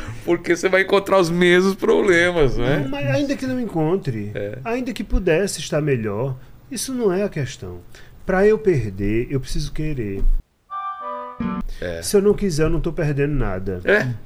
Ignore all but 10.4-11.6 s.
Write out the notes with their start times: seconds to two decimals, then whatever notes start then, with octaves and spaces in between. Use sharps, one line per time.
10.71 F#5 G5 D6
11.00 B3 D5
11.40 D3 F#3 A3 A#3